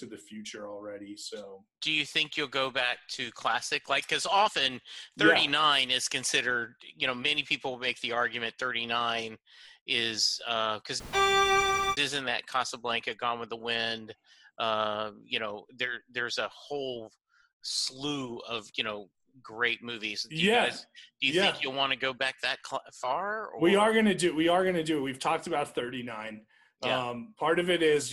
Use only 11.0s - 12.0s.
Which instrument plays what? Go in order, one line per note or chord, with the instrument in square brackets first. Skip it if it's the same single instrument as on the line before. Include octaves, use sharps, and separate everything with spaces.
[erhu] G4 [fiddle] D6